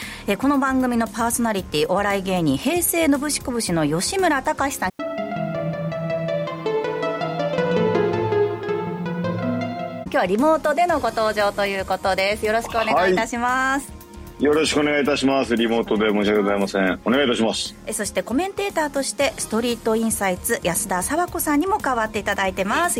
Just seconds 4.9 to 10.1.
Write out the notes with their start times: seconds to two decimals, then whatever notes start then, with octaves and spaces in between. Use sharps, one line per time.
4.99 D4 E5
5.18 G#3 F5
5.31 F5
5.36 E3 E5
5.55 E3 D5
5.73 E3 D5
5.92 E3 E5
6.10 E3 E5
6.28 E3 D5
6.47 E3 C5
6.65 D4 A4
6.84 E3 B4
7.03 D4 E5
7.21 E3 F5
7.39 D4 D5
7.53 C5
7.58 F3 B4
7.71 B4
7.76 A2 A4
7.95 F4 G#4
8.13 A2 A4
8.32 F4 G#4
8.50 F4
8.63 G#4
8.68 F3 A4
8.87 F3
9.06 F3 B4
9.24 A2 C5
9.38 F5
9.42 B3 E5
9.61 F4 F5
9.79 F3 E5